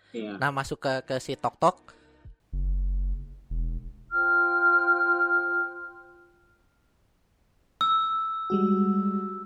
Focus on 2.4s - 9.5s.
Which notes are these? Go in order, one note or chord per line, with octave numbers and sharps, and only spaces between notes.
F#1
E1
F4 C5 G5 F6
E6
G3 G#3 F#4